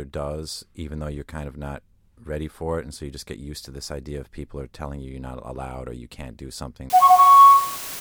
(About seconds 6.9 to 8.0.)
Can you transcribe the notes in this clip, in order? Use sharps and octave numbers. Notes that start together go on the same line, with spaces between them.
F#5
C#6
F#5
C#6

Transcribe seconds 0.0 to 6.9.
does, even though you're kind of not ready for it. And so you just get used to this idea of people are telling you you're not allowed or you can't do something